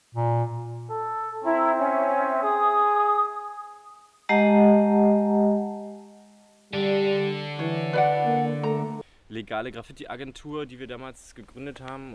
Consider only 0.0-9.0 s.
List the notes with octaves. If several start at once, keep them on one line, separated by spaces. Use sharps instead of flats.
A#2
A4
C4 E4 E5 A#5
C#4 E5
G#4 D#6
G#3 G4 D#5 F#5 A5 A#5
D3 G3 D4
E3 C#5
B4 D5 F#5
A#3
A3 A#5